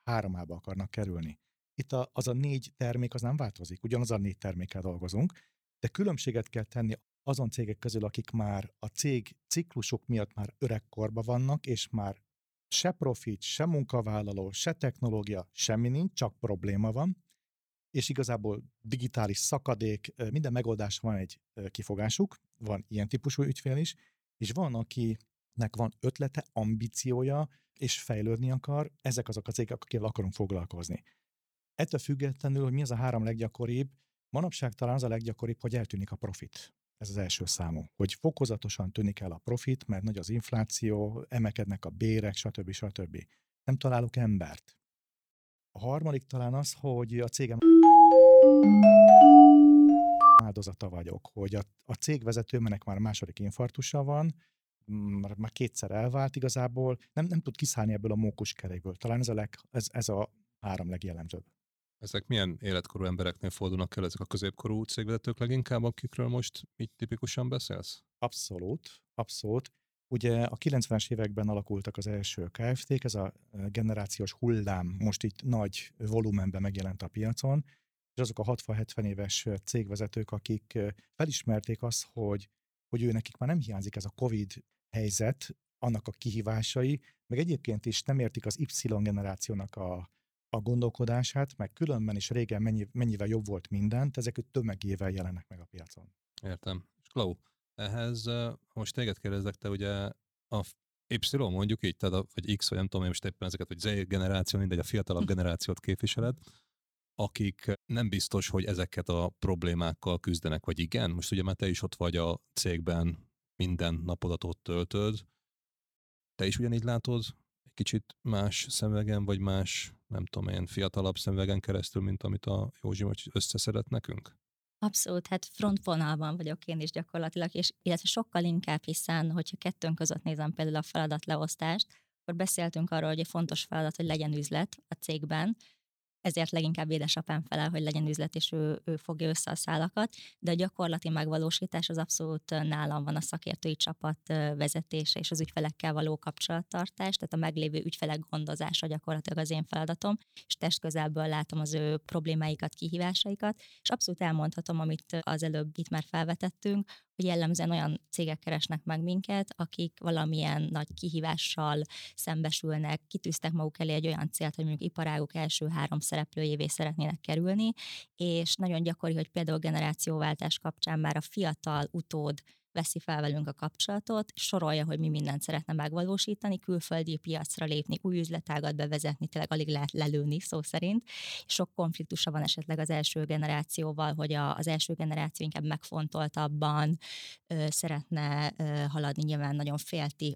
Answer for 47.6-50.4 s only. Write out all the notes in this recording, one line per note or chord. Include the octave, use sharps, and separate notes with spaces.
E4
G#5
C5
D4
G#3
E5
F#5
D4
F5
D6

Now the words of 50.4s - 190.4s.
áldozata vagyok, hogy a, a cégvezetőmenek már második infartusa van, már, már kétszer elvált igazából, nem, nem tud kiszállni ebből a mókuskerékből. Talán ez a, leg, ez, ez a három legjellemzőbb. Ezek milyen életkorú embereknél fordulnak el, ezek a középkorú cégvezetők leginkább, akikről most így tipikusan beszélsz? Abszolút, abszolút. Ugye a 90-es években alakultak az első KFT-k, ez a generációs hullám most itt nagy volumenben megjelent a piacon, és azok a 60-70 éves cégvezetők, akik felismerték azt, hogy, hogy ő nekik már nem hiányzik ez a COVID helyzet, annak a kihívásai, meg egyébként is nem értik az Y generációnak a, a gondolkodását, meg különben is régen mennyi, mennyivel jobb volt mindent, ezek tömegével jelennek meg a piacon. Értem. És Klau, ehhez most téged kérdezlek, te ugye a Y mondjuk így, tehát a, vagy X, vagy nem tudom én most éppen ezeket, hogy Z generáció, mindegy, a fiatalabb generációt képviseled, akik nem biztos, hogy ezeket a problémákkal küzdenek, vagy igen. Most ugye már te is ott vagy a cégben, minden napodat ott töltöd. Te is ugyanígy látod kicsit más szemvegen, vagy más, nem tudom én, fiatalabb szemvegen keresztül, mint amit a Józsi most összeszedett nekünk? Abszolút, hát frontvonalban vagyok én is gyakorlatilag, és illetve sokkal inkább, hiszen, hogyha kettőnk között nézem például a feladatleosztást, akkor beszéltünk arról, hogy egy fontos feladat, hogy legyen üzlet a cégben, ezért leginkább édesapám felel, hogy legyen üzlet, és ő, ő fogja össze a szálakat, de a gyakorlati megvalósítás az abszolút nálam van a szakértői csapat vezetése és az ügyfelekkel való kapcsolattartás, tehát a meglévő ügyfelek gondozása gyakorlatilag az én feladatom, és testközelből látom az ő problémáikat, kihívásaikat, és abszolút elmondhatom, amit az előbb itt már felvetettünk, hogy jellemzően olyan cégek keresnek meg minket, akik valamilyen nagy kihívással szembesülnek, kitűztek maguk elé egy olyan célt, hogy mondjuk iparáguk első három szereplőjévé szeretnének kerülni, és nagyon gyakori, hogy például generációváltás kapcsán már a fiatal utód veszi fel velünk a kapcsolatot, sorolja, hogy mi mindent szeretne megvalósítani, külföldi piacra lépni, új üzletágat bevezetni, tényleg alig lehet lelőni szó szerint. Sok konfliktusa van esetleg az első generációval, hogy a, az első generáció inkább megfontoltabban ö, szeretne ö, haladni, nyilván nagyon félti